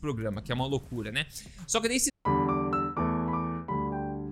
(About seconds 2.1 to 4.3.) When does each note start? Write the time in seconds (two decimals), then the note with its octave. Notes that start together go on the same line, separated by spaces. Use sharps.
2.25 E2 D3 G3 B5
2.49 D6
2.73 E6
2.96 E2 E3 A3 D6
3.28 B5
3.33 D6
3.68 D2 D3 G3 B5
3.92 G5